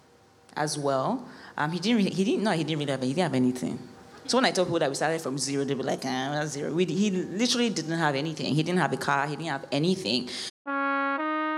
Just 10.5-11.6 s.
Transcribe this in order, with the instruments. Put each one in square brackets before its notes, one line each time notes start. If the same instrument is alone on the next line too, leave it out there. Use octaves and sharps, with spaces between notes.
[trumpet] C#4
D#4